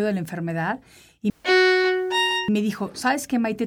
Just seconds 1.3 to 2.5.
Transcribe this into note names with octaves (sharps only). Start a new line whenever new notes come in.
F#4
A#5